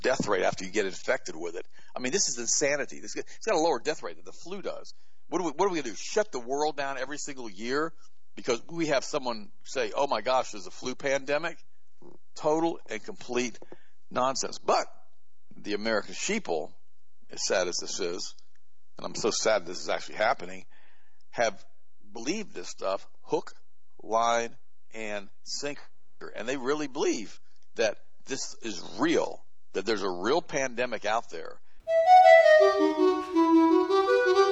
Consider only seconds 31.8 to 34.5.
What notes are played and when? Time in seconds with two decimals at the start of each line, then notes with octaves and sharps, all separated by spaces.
31.87 E5
32.05 F#5
32.24 E5
32.38 E5
32.43 D#5
32.60 G4
32.79 D#4
32.97 F#4
33.34 E4
33.52 E4
33.69 F#4
33.88 G4
34.07 B4
34.25 F#4
34.34 G4